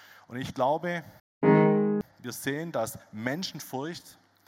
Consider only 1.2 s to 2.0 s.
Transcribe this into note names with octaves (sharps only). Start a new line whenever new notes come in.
D#3 G#3